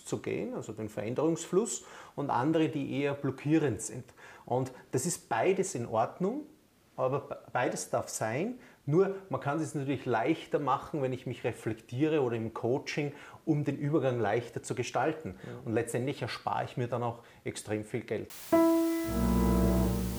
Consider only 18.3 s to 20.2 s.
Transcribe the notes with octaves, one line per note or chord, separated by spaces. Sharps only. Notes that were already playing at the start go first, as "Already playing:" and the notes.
E4
B1 A#2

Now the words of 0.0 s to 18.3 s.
zu gehen, also den Veränderungsfluss, und andere, die eher blockierend sind. Und das ist beides in Ordnung, aber beides darf sein. Nur man kann es natürlich leichter machen, wenn ich mich reflektiere oder im Coaching, um den Übergang leichter zu gestalten. Und letztendlich erspare ich mir dann auch extrem viel Geld